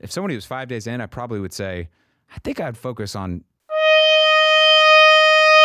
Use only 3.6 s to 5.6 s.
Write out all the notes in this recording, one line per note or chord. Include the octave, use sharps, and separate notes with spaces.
D#5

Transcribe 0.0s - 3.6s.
If somebody was five days in, I probably would say, I think I'd focus on